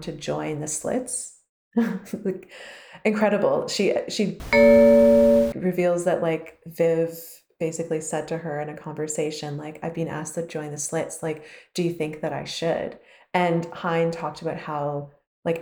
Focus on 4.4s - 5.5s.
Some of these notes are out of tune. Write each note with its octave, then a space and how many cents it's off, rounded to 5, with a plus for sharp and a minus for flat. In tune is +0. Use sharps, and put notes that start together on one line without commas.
A#3 +0 A4 +0 D5 -40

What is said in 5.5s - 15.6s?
reveals that like viv basically said to her in a conversation like i've been asked to join the slits. Like do you think that i should? And Hynde talked about how like